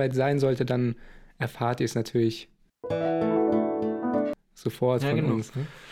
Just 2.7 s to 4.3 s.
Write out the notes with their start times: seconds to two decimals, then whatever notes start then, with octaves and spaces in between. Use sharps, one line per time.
2.84 B4
2.90 E3 D5
3.01 E5
3.05 F#5
3.21 A3 A4
3.30 E4
3.36 F#4
3.47 D4
3.52 A3 E4
3.82 A3
4.03 B3
4.13 A3 D4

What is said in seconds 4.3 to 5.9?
sofort ja, von genau. uns. Ne?